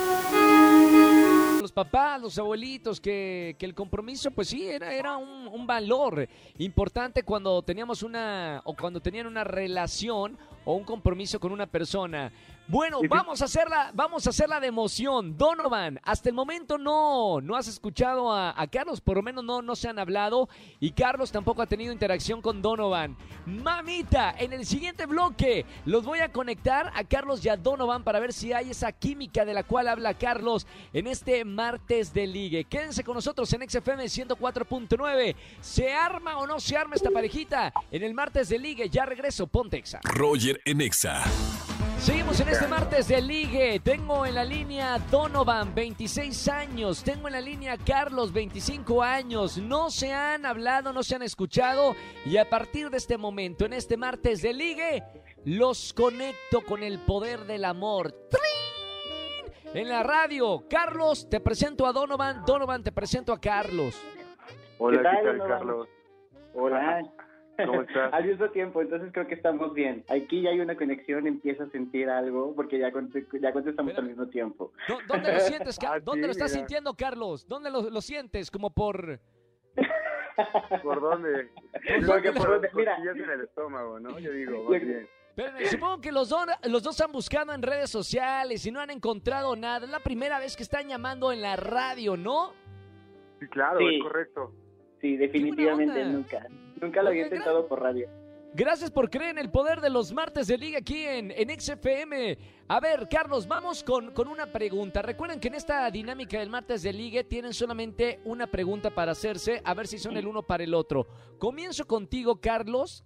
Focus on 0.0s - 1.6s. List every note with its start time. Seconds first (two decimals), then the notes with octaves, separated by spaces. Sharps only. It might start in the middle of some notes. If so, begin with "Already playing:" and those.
Already playing: F#4
0.33 D#4 G#4
0.93 G#4
1.23 F#4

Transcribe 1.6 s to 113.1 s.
los papás, los abuelitos, que, que el compromiso, pues sí, era, era un, un, valor importante cuando teníamos una, o cuando tenían una relación o un compromiso con una persona. Bueno, vamos a hacerla, vamos a hacerla de emoción. Donovan, hasta el momento no, no has escuchado a, a, Carlos, por lo menos no, no se han hablado y Carlos tampoco ha tenido interacción con Donovan. Mamita, en el siguiente bloque los voy a conectar a Carlos y a Donovan para ver si hay esa química de la cual habla Carlos en este martes de ligue. Quédense con nosotros en XFM 104.9. ¿Se arma o no se arma esta parejita? En el martes de ligue, ya regreso, Pontexa. Roger en Exa. Seguimos en este martes de ligue. Tengo en la línea Donovan, 26 años. Tengo en la línea Carlos, 25 años. No se han hablado, no se han escuchado. Y a partir de este momento, en este martes de ligue, los conecto con el poder del amor. ¡Trin! En la radio, Carlos, te presento a Donovan. Donovan, te presento a Carlos. Hola, ¿Qué tal, ¿qué tal, Donovan? Carlos? Hola. ¿Cómo estás? Al mismo tiempo, entonces creo que estamos bien. Aquí ya hay una conexión, empiezo a sentir algo, porque ya, cont- ya contestamos Pero- al mismo tiempo. ¿Dó- ¿Dónde lo sientes, Car- Ah, ¿Dónde sí, lo estás mira. sintiendo, Carlos? ¿Dónde lo, lo sientes? Como por... ¿Por dónde? Porque por dónde- mira. En el estómago, ¿no? Yo digo, más bien. Pero supongo que los, dos- los dos han buscado en redes sociales y no han encontrado nada. Es la primera vez que están llamando en la radio, ¿no? Sí, claro, Sí. es correcto. Sí, definitivamente nunca. Nunca lo había intentado por radio. Gracias por creer en el poder de los martes de liga aquí en, en XFM. A ver, Carlos, vamos con, con una pregunta. Recuerden que en esta dinámica del martes de liga tienen solamente una pregunta para hacerse, a ver si son el uno para el otro. Comienzo contigo, Carlos,